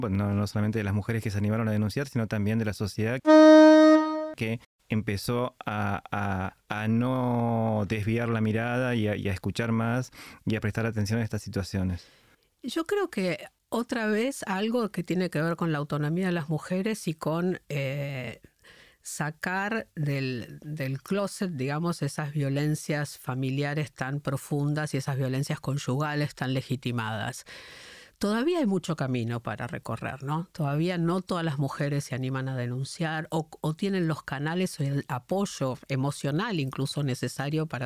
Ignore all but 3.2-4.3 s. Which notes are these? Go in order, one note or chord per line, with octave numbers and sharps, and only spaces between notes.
D#4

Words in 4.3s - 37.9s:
que empezó a, no desviar la mirada y a, escuchar más y a prestar atención a estas situaciones? Yo creo que otra vez algo que tiene que ver con la autonomía de las mujeres y con eh, sacar del, del, closet, digamos, esas violencias familiares tan profundas y esas violencias conyugales tan legitimadas. Todavía hay mucho camino para recorrer, ¿no? Todavía no todas las mujeres se animan a denunciar o, tienen los canales o el apoyo emocional incluso necesario para